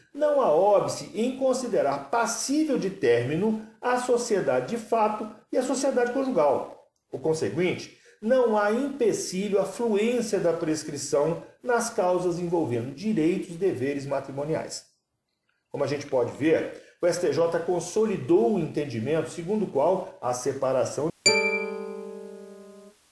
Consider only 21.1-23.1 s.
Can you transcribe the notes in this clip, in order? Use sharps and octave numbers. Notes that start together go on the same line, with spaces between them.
G3 G#3 A4 D7